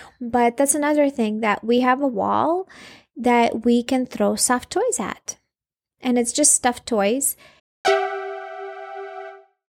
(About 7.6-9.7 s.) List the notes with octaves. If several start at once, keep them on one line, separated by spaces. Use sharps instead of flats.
G4 E5 F#5 G5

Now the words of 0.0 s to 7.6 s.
but that's another thing that we have a wall that we can throw soft toys at. And it's just stuffed toys.